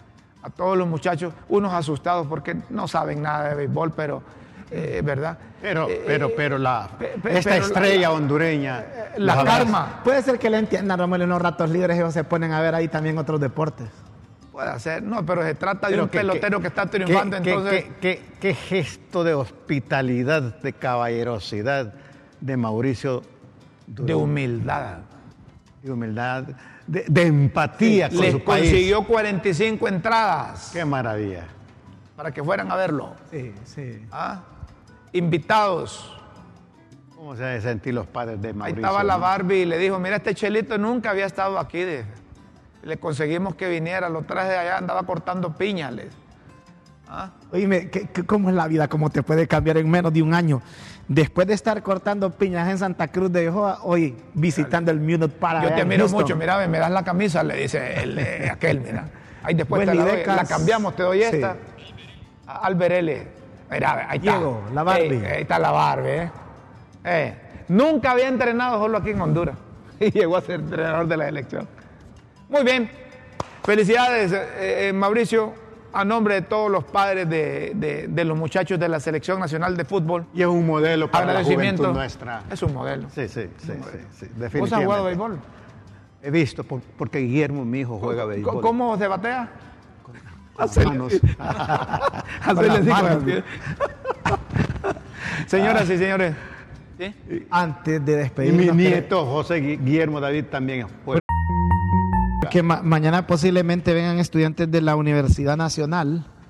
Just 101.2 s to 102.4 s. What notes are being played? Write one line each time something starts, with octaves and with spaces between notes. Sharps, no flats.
E2 A#5
F3
F#2 A#5
F#3
A#1 A5